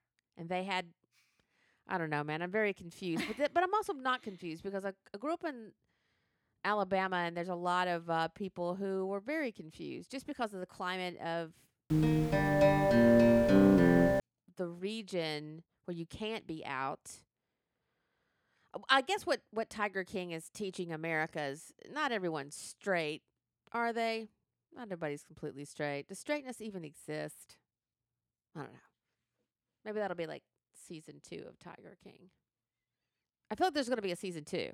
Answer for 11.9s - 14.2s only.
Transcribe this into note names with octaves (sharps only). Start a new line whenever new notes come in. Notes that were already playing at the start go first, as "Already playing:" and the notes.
Already playing: D#3
A#3
D3 G3
G3
A#2 G3
A#3
G2 C3
F2 G3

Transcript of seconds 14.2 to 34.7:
the region where you can't be out. I guess what what Tiger King is teaching America is not everyone's straight, are they? Not everybody's completely straight. Does straightness even exist? I don't know. Maybe that'll be like season two of Tiger King. I feel like there's going to be a season two.